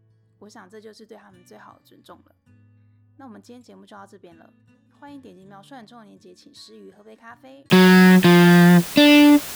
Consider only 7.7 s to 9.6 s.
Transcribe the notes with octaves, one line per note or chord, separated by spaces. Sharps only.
F#3
F3
D4